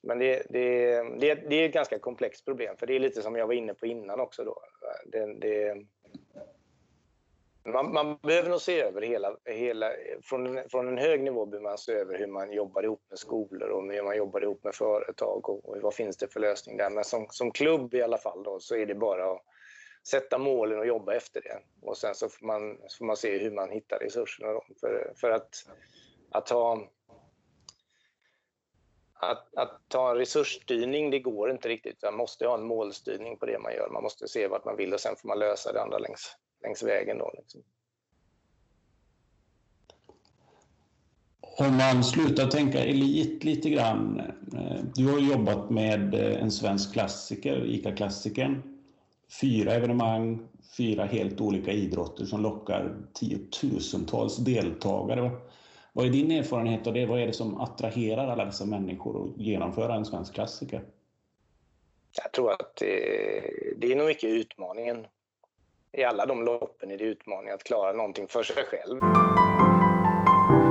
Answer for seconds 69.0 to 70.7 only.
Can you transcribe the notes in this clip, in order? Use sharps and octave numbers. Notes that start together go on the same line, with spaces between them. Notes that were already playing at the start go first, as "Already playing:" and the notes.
Already playing: G2 F3 A3 C6
D6
B5
G2 F3 C4 C6
B5
A5
C6
C3 E3 G3 D4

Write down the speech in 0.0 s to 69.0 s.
Men det, det, det, det är ett ganska komplext problem, för det är lite som jag var inne på innan också. Då. Det, det, man, man, behöver nog se över hela, hela från, från en hög nivå behöver man se över hur man jobbar ihop med skolor och hur man jobbar ihop med företag och, och vad finns det för lösning där. Men som, som klubb i alla fall då, så är det bara att sätta målen och jobba efter det. Och sen så får man, så får man se hur man hittar resurserna. Då. För, för att, att ha att, att ta en resursstyrning, det går inte riktigt. Man måste ha en målstyrning på det man gör. Man måste se vart man vill och sen får man lösa det andra längs, längs vägen. Då, liksom. Om man slutar tänka elit lite grann. Eh, du har jobbat med eh, en svensk klassiker, ICA-klassikern. Fyra evenemang, fyra helt olika idrotter som lockar tiotusentals deltagare. Vad är din erfarenhet av det? Vad är det som attraherar alla dessa människor att genomföra en svensk klassiker? Jag tror att det, det är nog mycket utmaningen i alla de loppen är det utmaning att klara någonting för sig själv.